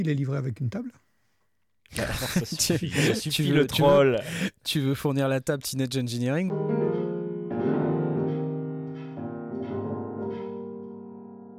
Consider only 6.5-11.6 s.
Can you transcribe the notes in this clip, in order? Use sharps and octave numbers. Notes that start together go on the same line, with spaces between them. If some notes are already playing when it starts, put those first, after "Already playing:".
Already playing: D#3 G3 G#3
A#3
F3 G#3
A#2
C3
D3
D#3
D3 F3
C3 D#3
A#2
C3
A#2
G#2 C3
A#2 D3
G3 A#3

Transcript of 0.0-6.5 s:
il est livré avec une table? Ça suffit, Tu- veux- le tu veux- troll. Tu veux fournir la table Teenage Engineering